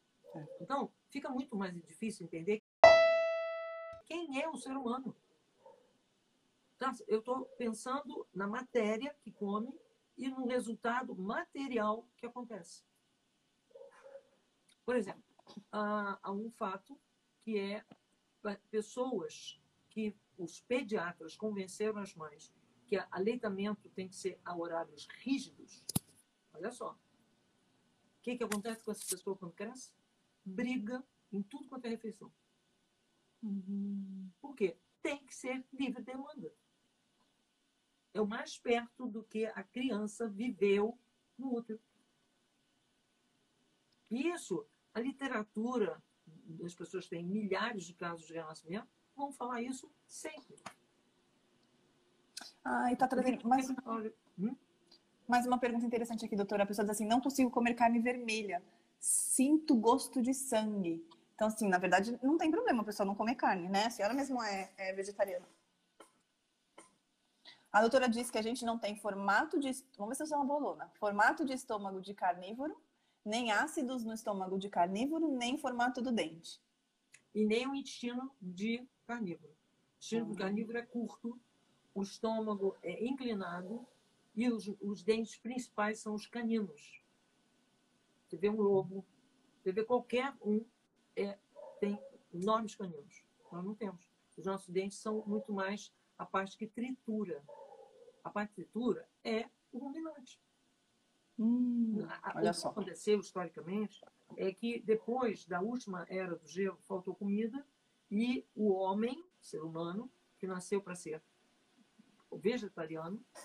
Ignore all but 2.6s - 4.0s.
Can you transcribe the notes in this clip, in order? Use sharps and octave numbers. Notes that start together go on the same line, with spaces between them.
E5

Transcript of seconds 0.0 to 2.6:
Então, fica muito mais difícil entender